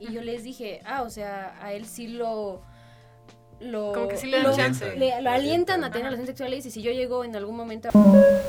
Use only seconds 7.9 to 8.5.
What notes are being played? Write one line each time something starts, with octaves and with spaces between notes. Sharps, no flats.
G#3
G3
C#5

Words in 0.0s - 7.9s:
Y yo les dije, ah, o sea, a él sí lo... Lo, Como que sí le dan lo- chance. le- lo Lo alientan a tener relaciones sexuales y si yo llego en algún momento